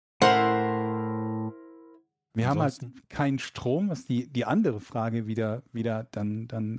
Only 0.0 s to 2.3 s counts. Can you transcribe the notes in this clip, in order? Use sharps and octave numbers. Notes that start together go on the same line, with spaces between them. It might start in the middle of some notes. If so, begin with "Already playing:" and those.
A2 E4 A#4 C5 F#5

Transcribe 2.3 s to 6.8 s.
Wir haben Ansonsten- halt keinen Strom, was die, die andere Frage wieder, wieder dann, dann